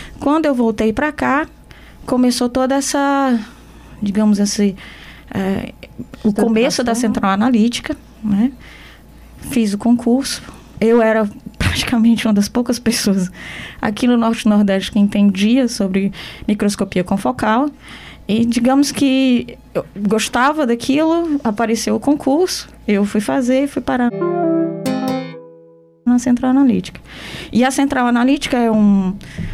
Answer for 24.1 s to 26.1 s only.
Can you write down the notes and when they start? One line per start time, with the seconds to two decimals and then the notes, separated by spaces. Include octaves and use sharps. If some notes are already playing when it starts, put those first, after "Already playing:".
Already playing: E3 G3
24.21 F4
24.43 E4
24.85 F3 G#3 C4
25.02 C4
25.08 E3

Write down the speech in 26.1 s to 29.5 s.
na Central Analítica. E a Central Analítica é um,